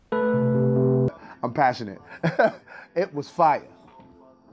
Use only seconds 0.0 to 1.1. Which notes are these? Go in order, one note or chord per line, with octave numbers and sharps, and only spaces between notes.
A3 A4 B4
C3
C3
C3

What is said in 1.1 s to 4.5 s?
I'm passionate. it was fire.